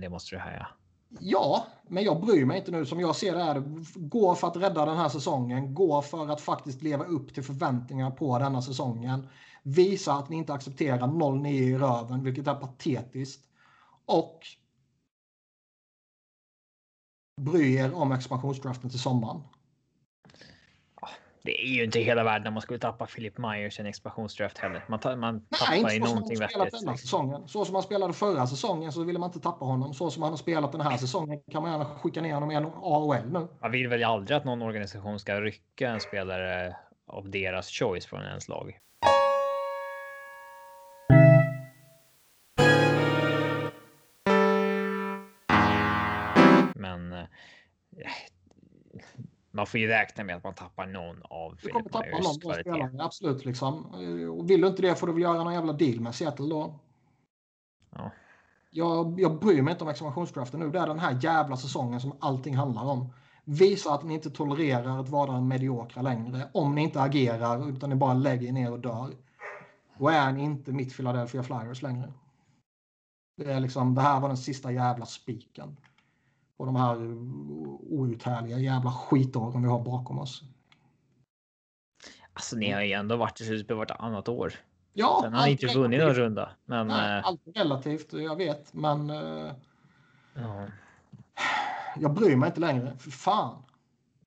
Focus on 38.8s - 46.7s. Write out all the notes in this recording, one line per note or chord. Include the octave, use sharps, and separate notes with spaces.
C#5 G#5 A#5
C3 D#3 E5
A2 D3 F3 B3 G#5
D#4 A#4 D5
G3 A4
E2 G#2
E3 F#3 G3 B3 C4 E4